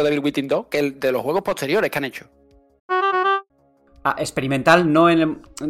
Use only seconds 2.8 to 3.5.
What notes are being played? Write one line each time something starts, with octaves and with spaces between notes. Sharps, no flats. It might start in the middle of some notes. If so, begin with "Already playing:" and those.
F#4
G4
F#4
G4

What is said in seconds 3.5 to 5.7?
Ah, experimental, no, en el,